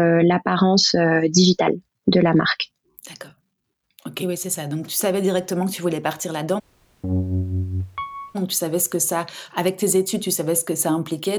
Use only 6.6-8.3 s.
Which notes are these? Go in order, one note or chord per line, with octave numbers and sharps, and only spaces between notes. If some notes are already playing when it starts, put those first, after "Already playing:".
F#2
C#6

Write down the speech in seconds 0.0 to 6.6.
l'apparence digitale de la marque. D'accord. Ok, oui, c'est ça. Donc, tu savais directement que tu voulais partir là-dedans.